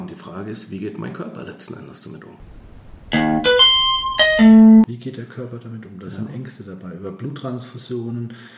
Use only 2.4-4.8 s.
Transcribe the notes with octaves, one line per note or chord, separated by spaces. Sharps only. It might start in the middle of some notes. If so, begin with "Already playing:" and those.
D#2
B4
C6
D#5
A3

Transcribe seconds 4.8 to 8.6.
Wie geht der Körper damit um? Da ja. sind Ängste dabei. Über Bluttransfusionen